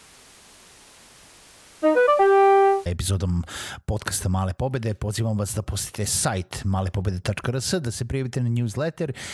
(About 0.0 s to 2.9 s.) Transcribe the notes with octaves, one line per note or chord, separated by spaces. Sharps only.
D#4
B4
D5
G4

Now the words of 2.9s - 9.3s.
epizodom podcasta Male pobede. Pozivam vas da posjetite sajt malepobede.rs, da se prijavite na newsletter